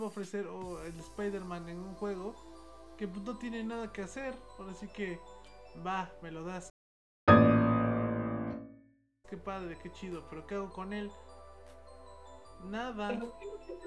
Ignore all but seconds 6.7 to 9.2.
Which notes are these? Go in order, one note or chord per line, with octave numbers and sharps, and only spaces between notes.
A1 A#2 D5 D#6 G#6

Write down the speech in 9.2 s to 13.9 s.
qué padre qué chido pero qué hago con él nada